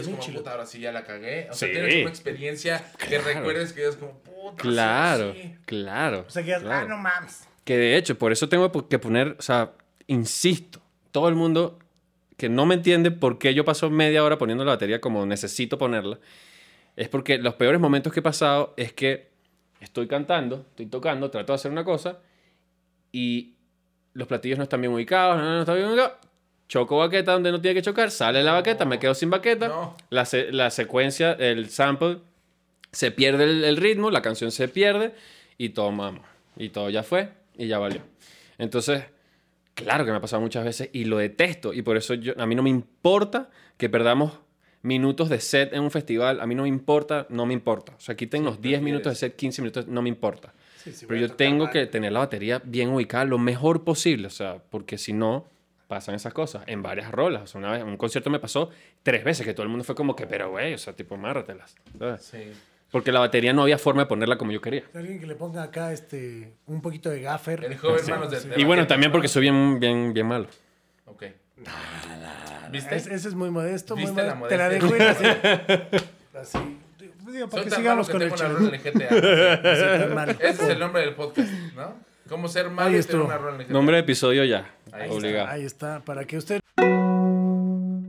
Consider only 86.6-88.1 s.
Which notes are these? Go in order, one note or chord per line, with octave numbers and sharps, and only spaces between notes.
F#3 F#4 B4